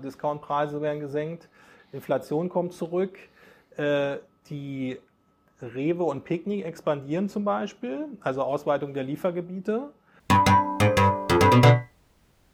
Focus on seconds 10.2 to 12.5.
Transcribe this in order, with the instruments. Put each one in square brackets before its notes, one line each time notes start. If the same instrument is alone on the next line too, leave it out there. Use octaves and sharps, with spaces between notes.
[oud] G2
G2
G#2
G2
F2
G2
B2
B2 D3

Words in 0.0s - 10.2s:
Discountpreise werden gesenkt. Inflation kommt zurück. Äh, die Rewe und Picknick expandieren zum Beispiel, also Ausweitung der Liefergebiete.